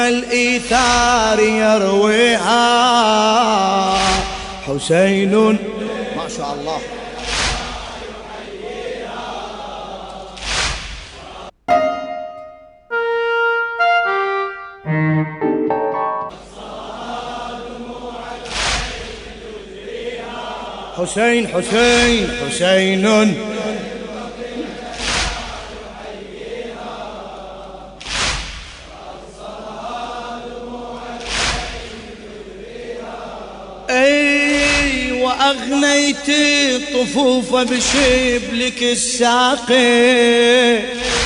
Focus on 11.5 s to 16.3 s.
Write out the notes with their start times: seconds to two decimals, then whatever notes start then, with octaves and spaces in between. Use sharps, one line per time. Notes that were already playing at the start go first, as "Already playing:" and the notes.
11.68 D#5 F5
12.92 A#4
13.80 F5
14.06 G4
14.86 D#3
15.41 B3 D4 D#4 G4 A4
15.70 A4 C#5 D#5 G5 A5 A#5
15.94 D#5 G5 A5 B5 C#6